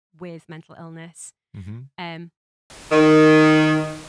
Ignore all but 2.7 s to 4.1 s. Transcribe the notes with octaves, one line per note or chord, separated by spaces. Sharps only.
D#3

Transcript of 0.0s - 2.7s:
with mental illness hmm um,